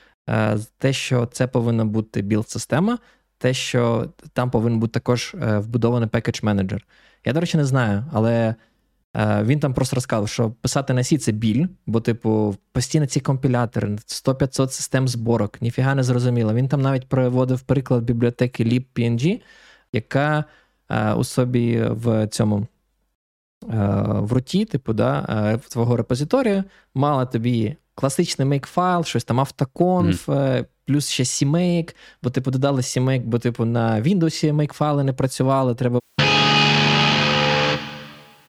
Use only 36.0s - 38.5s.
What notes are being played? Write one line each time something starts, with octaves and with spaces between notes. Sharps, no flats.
D2 G#4